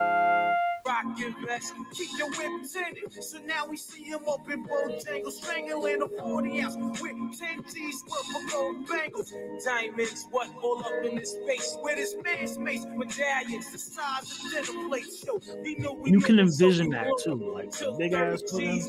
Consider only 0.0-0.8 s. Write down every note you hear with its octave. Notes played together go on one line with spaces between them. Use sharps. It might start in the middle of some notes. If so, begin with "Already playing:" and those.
Already playing: G#2 F3 F5